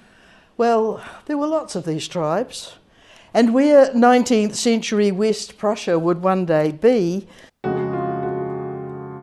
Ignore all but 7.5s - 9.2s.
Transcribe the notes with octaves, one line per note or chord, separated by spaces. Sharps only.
F2 C#3 G#3 F#4
F4
F#4